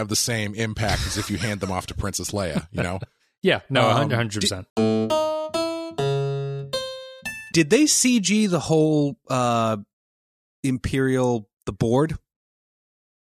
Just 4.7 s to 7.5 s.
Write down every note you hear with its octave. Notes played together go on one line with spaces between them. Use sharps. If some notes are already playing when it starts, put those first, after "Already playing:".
A2
D#4
E4
C#3
C5
A5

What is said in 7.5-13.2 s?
did they CG the whole uh Imperial the board?